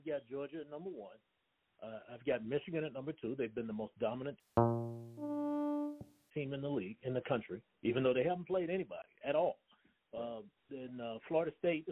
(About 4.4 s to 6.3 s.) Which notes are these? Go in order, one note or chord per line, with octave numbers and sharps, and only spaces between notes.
A#2
D4